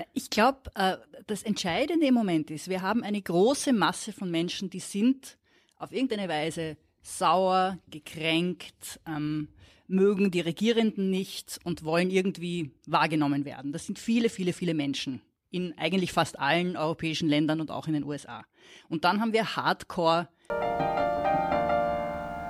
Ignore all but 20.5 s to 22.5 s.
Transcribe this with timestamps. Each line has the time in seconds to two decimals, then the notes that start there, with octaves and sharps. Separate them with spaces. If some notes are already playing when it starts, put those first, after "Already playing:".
Already playing: F3 G#3 A#4 D5
20.61 C2 D5 F5
20.79 F3 D#5 G5
20.97 D2 D5 F5
21.16 D2
21.24 D#5 G5
21.33 F3
21.51 D#2 D5 F5
21.69 D5 F5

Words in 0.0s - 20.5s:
Ich glaube, äh, das Entscheidende im Moment ist, wir haben eine große Masse von Menschen, die sind auf irgendeine Weise sauer, gekränkt, ähm, mögen die Regierenden nicht und wollen irgendwie wahrgenommen werden. Das sind viele, viele, viele Menschen in eigentlich fast allen europäischen Ländern und auch in den USA. Und dann haben wir Hardcore